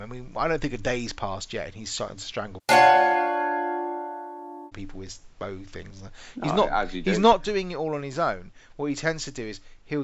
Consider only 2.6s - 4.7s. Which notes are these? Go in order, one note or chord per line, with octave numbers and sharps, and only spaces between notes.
D4 F4 C#5 F#5